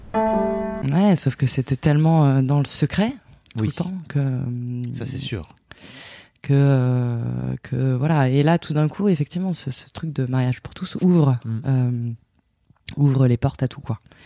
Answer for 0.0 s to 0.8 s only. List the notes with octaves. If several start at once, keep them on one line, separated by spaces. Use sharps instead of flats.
A3
G3